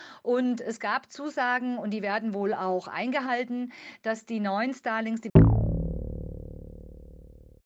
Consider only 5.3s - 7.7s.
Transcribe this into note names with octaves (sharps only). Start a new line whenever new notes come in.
D1 A1